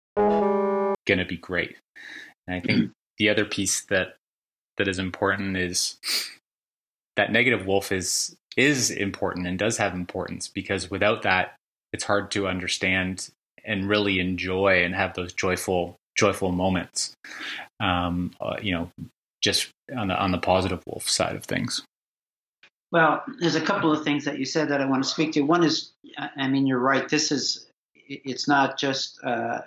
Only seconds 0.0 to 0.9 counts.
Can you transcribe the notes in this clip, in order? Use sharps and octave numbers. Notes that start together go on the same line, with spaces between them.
G#2 G#3
E3
G3